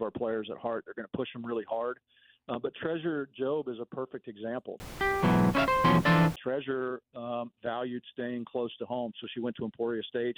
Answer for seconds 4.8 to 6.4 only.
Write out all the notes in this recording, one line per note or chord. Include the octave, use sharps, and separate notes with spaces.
G4
G#2 B2 E3 F#3
C#4 E4 C5 E5 F5
C5
B1 E2 F3 F#3 C#4 C6
E3 F3 D4 F4 A4 D5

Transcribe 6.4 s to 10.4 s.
Treasure um, valued staying close to home, so she went to Emporia State.